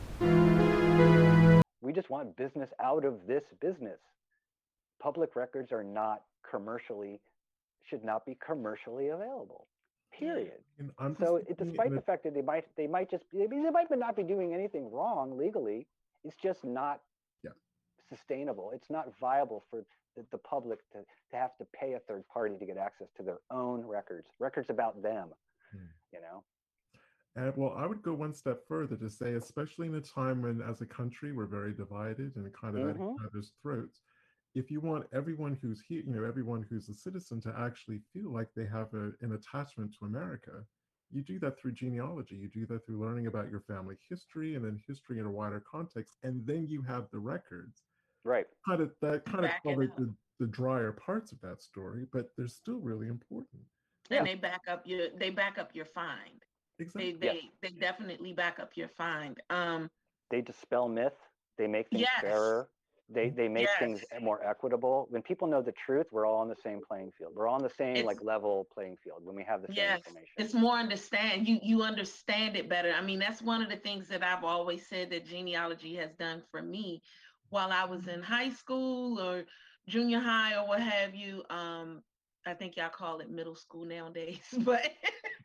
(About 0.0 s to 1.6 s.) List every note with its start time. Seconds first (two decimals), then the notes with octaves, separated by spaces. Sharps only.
0.20 G#2 E3 F4
0.59 G#4
0.98 G#2 E3 B4